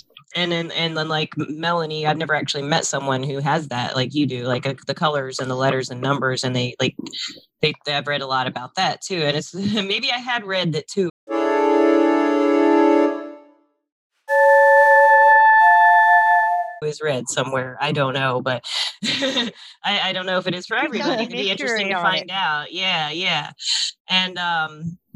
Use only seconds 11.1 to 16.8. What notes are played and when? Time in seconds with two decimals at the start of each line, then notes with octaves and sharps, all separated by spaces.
11.30 D4 E4 G#4 A4 C#5 D5
14.29 C#5 A5
15.61 F5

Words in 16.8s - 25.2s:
is red somewhere. I don't know, but I, I don't know if it is for everybody. It'd be interesting to find it. out. Yeah, yeah, and um,